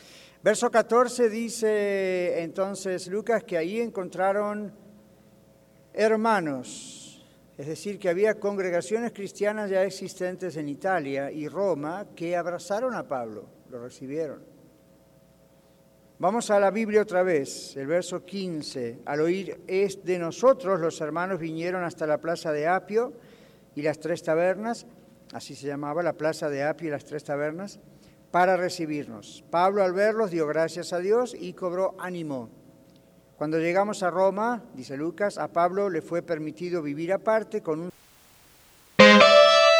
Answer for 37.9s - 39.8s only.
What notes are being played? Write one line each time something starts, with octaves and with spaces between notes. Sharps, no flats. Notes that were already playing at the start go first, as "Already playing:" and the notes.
G#3 C5
D5 E5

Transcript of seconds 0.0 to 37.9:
Verso 14 dice entonces Lucas que ahí encontraron hermanos, es decir, que había congregaciones cristianas ya existentes en Italia y Roma que abrazaron a Pablo, lo recibieron. Vamos a la Biblia otra vez, el verso 15. Al oír es de nosotros, los hermanos vinieron hasta la plaza de Apio y las tres tabernas, así se llamaba la plaza de Apio y las tres tabernas, para recibirnos. Pablo al verlos dio gracias a Dios y cobró ánimo. Cuando llegamos a Roma, dice Lucas, a Pablo le fue permitido vivir aparte con un